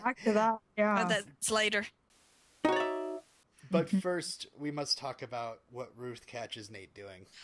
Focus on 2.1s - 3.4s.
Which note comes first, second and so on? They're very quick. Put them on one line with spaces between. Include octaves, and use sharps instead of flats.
D#4 F#4 C#5 D5 E5